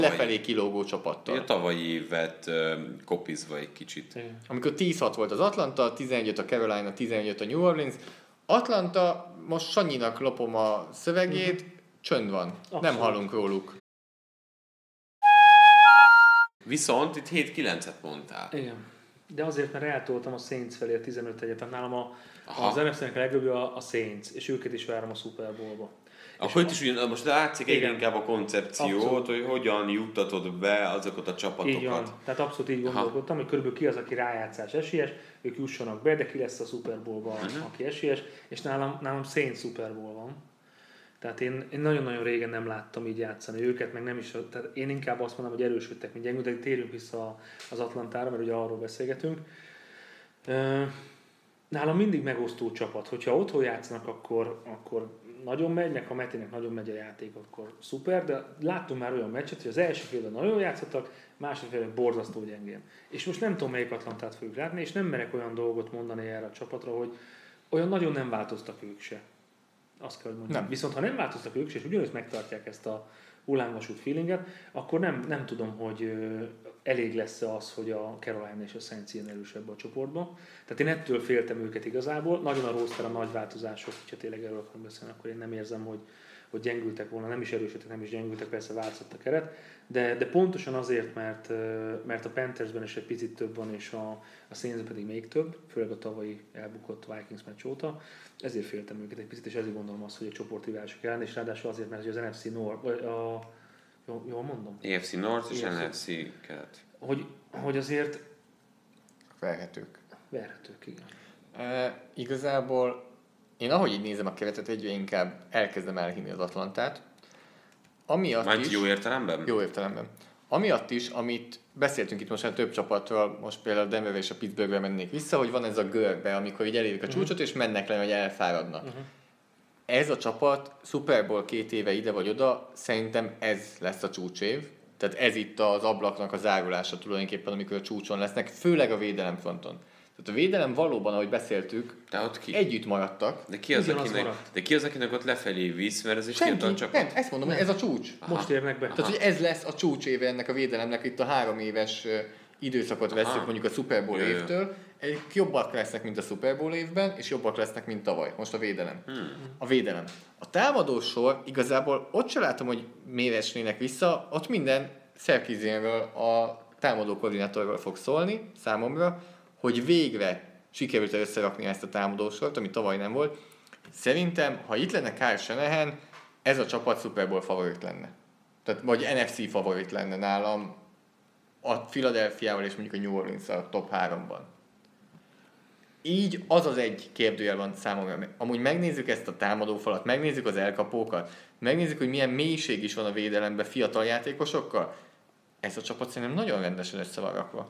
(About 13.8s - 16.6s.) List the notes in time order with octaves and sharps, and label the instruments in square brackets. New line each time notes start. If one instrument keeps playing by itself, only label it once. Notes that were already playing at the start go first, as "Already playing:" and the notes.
[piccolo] G#5
[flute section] A#5 F6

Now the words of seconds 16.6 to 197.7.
Viszont itt 7-9-et mondtál. Igen. De azért, mert eltoltam a Saints felé a 15 egyet, tehát nálam a, Aha. az NFC-nek a legjobb a, a Saints, és őket is várom a Super Bowl-ba. Akkor itt is ugyan, most látszik egyre inkább a koncepciót, Abszolút. hogy hogyan juttatod be azokat a Így csapatokat. van. Tehát abszolút így gondolkodtam, hogy körülbelül ki az, aki rájátszás esélyes, ők jussanak be, de ki lesz a Super Bowl-ban, uh-huh. aki esélyes, és nálam, nálam Saints Super Bowl van. Tehát én, én nagyon-nagyon régen nem láttam így játszani őket, meg nem is, tehát én inkább azt mondom, hogy erősödtek, mint gyengül, de térjünk vissza az Atlantára, mert ugye arról beszélgetünk. Nálam mindig megosztó csapat. Hogyha otthon játszanak, akkor, akkor nagyon megy, meg ha Metinek nagyon megy a játék, akkor szuper, de láttunk már olyan meccset, hogy az első félben nagyon játszottak, második félben borzasztó gyengén. És most nem tudom, melyik Atlantát fogjuk látni, és nem merek olyan dolgot mondani erre a csapatra, hogy olyan nagyon nem változtak ők se. Azt kell, hogy mondjam. Nem. Viszont ha nem változtak ők és ugyanúgy megtartják ezt a hullámvasút feelinget, akkor nem, nem tudom, hogy elég lesz-e az, hogy a Carolina és a Saints ilyen erősebb a csoportban. Tehát én ettől féltem őket igazából. Nagyon a roster a nagy változások, hogyha tényleg erről akarunk beszélni, akkor én nem érzem, hogy, hogy gyengültek volna, nem is erősödtek, nem is gyengültek, persze változott a keret, de, de pontosan azért, mert, mert a Panthersben is egy picit több van, és a, a Saintsben pedig még több, főleg a tavalyi elbukott Vikings meccs óta, ezért féltem őket egy picit, és ezért gondolom azt, hogy a csoportriválások ellen, és ráadásul azért, mert az NFC North, vagy a, jól, jól mondom? EFC North és EFC. NFC kelet. Hogy, hogy azért Felhetők. verhetők, igen. E, igazából én ahogy így nézem a keretet, egyre inkább elkezdem elhinni az Atlantát. Amiatt Már is, jó értelemben? jó értelemben. Amiatt is, amit beszéltünk itt most már több csapatról, most például Denver és a Pittsburghre mennék vissza, hogy van ez a görbe, amikor így elérik a csúcsot, és mennek le, hogy elfáradnak. Uh-huh. Ez a csapat Super Bowl két éve ide vagy oda, szerintem ez lesz a csúcsév. Tehát ez itt az ablaknak a zárulása tulajdonképpen, amikor a csúcson lesznek, főleg a védelem fronton. Tehát a védelem valóban, ahogy beszéltük, De ott ki? együtt maradtak. De ki, az, Ugyanaz akinek, maradt. de ki az, akinek ott lefelé visz, mert ez fiatal Senki, csapat. nem, ezt mondom, hogy ez a csúcs. Most érnek be. Tehát, hogy ez lesz a csúcséve ennek a védelemnek, itt a három éves időszakot veszük Aha. mondjuk a Super Bowl Jö, évtől, ők jobbak lesznek, mint a Super Bowl évben, és jobbak lesznek, mint tavaly. Most a védelem. Hmm. A védelem. A támadó sor igazából ott se látom, hogy miért esnének vissza, ott minden Szerkizénről, a támadó koordinátorról fog szólni számomra, hogy végre sikerült összerakni ezt a támadósort, ami tavaly nem volt. Szerintem, ha itt lenne Kyle Shanahan, ez a csapat Super Bowl favorit lenne. Tehát, vagy NFC favorit lenne nálam a Philadelphiával és mondjuk a New orleans a top 3-ban. Így az az egy kérdőjel van számomra. Amúgy megnézzük ezt a támadófalat, megnézzük az elkapókat, megnézzük, hogy milyen mélység is van a védelemben fiatal játékosokkal. Ez a csapat szerintem nagyon rendesen össze van rakva.